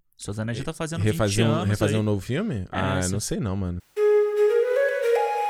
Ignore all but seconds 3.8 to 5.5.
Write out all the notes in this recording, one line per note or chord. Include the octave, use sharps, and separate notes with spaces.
G#4
G#4
A#4
B4
C#5
B4
A#4
G#5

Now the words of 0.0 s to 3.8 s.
O Senhor dos Anéis já tá fazendo 20 Refazer, um, anos. refazer aí. um novo filme? ah, essa- não sei não, mano.